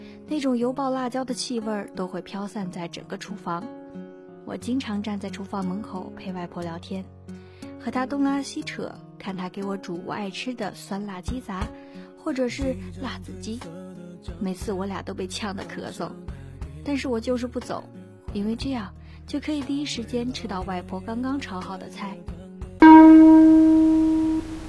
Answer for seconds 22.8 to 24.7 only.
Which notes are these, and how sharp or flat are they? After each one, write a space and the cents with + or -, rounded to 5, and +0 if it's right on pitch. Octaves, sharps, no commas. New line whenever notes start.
D#4 +35